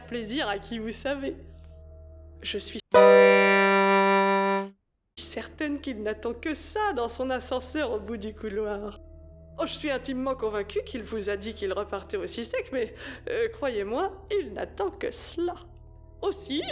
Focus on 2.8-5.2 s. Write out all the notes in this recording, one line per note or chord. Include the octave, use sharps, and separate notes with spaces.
G3 B4 D#5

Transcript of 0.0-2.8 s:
plaisir à qui vous savez. Je suis